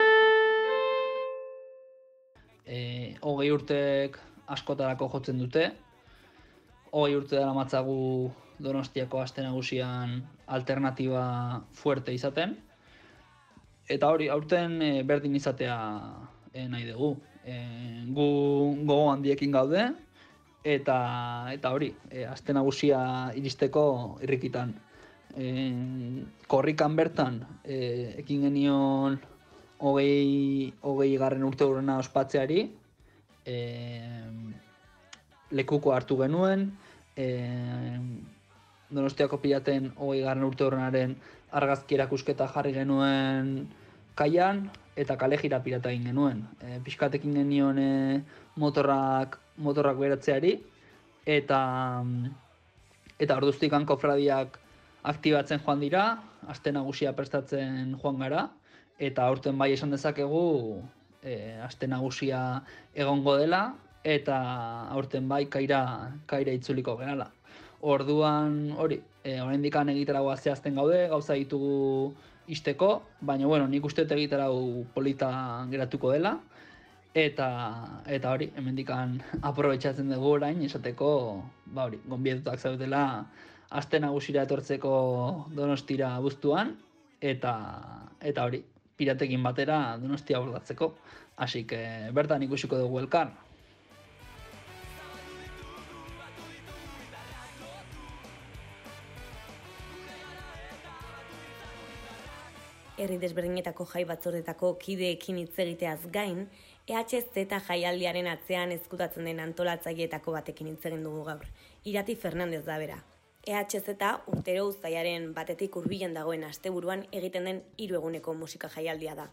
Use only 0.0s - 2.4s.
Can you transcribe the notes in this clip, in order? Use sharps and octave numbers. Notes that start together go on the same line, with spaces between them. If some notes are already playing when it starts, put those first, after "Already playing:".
Already playing: A4
C5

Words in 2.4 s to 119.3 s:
E, hogei urtek askotarako jotzen dute, hogei urte dara matzagu Donostiako aste nagusian alternatiba fuerte izaten, eta hori aurten e, berdin izatea e, nahi dugu. E, gu gogo handiekin gaude, eta eta hori, e, aste nagusia iristeko irrikitan. E, korrikan bertan, e, ekin genion hogei, hogei garren urte urrena ospatzeari, e, lekuko hartu genuen, e, Donostiako pilaten hogei garren urte urrenaren argazki erakusketa jarri genuen kaian, eta kale jira pirata egin genuen. E, pixkatekin genion motorrak, motorrak beratzeari, eta eta orduztik kofradiak aktibatzen joan dira, aste nagusia prestatzen joan gara, eta aurten bai esan dezakegu e, aste nagusia egongo dela, eta aurten bai kaira, kaira itzuliko gerala. Orduan hori, e, oraindik egitaragoa zehazten gaude, gauza ditugu isteko, baina bueno, nik uste egitarau polita geratuko dela, eta eta hori, hemendikan aprobetxatzen dugu orain esateko, ba hori, gonbietutak zaudela aste nagusira etortzeko Donostira buztuan eta eta hori, piratekin batera Donostia bordatzeko. Que bertan ikusiko dugu elkar. Herri desberdinetako jai batzordetako kideekin hitz egiteaz gain, EHZ jaialdiaren atzean ezkutatzen den antolatzaileetako batekin hitz egin dugu gaur. Irati Fernandez da bera. EHZ urtero uztaiaren batetik hurbilen dagoen asteburuan egiten den hiru eguneko musika jaialdia da.